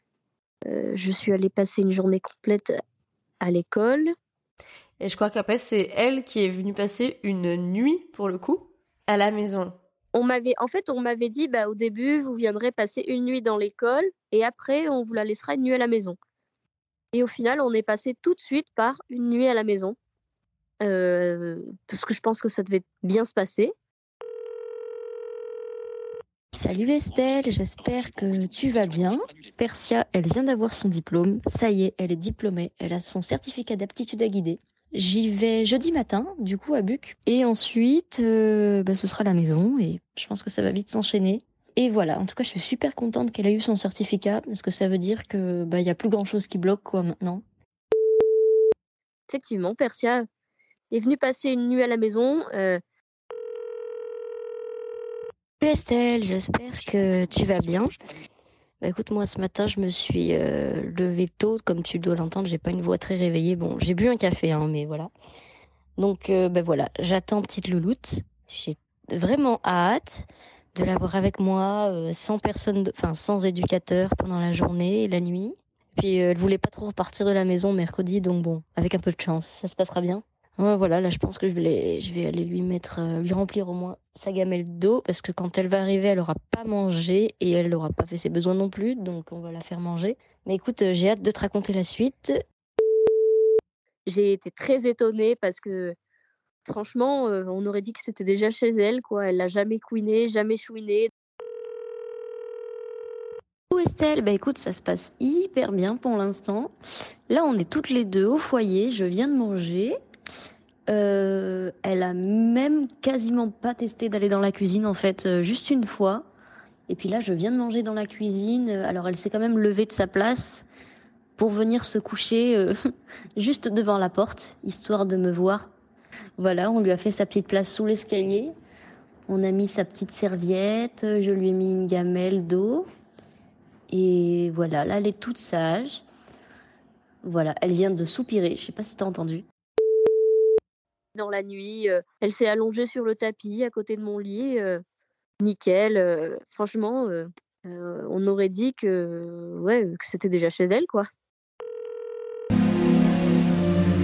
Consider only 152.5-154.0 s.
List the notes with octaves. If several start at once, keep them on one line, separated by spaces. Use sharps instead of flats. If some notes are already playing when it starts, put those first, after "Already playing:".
Already playing: G#2 F3 G#3 B3
C#5
F#2 D3 F3 D5